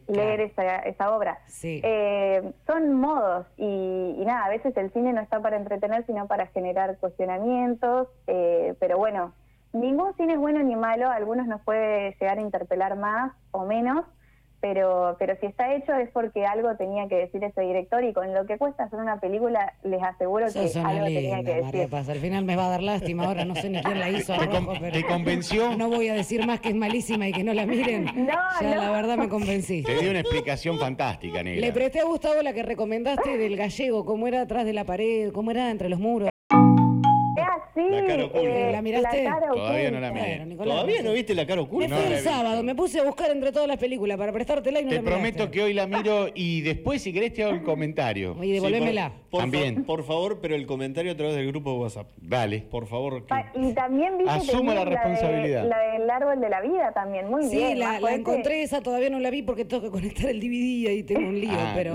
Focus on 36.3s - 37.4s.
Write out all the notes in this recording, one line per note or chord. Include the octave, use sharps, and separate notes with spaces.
B2 F#3 B3 D4 G#5
A5
G#5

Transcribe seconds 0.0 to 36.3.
leer esa, esa obra. Sí. Son modos y, y nada, a veces el cine no está para entretener, sino para generar cuestionamientos, eh, pero bueno, ningún cine es bueno ni malo, algunos nos puede llegar a interpelar más o menos, pero, pero si está hecho es porque algo tenía que decir ese director y con lo que cuesta hacer una película les aseguro que algo tenía linda, que María decir. Paz. Al final me va a dar lástima. Ahora no sé ni quién la hizo. a ¿Te Rojo, con- pero te convenció? No voy a decir más que es malísima y que no la miren. No, ya no. la verdad me convencí. Te di una explicación fantástica, negra. Le presté a Gustavo la que recomendaste del gallego, cómo era atrás de la pared, cómo era entre los muros.